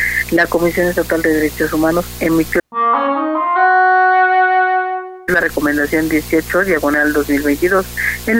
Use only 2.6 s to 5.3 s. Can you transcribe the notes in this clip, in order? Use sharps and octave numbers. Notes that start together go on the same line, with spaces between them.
A#3
C#4
C#4
D#4
F4
F#4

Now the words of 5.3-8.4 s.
la recomendación 18 diagonal 2022 en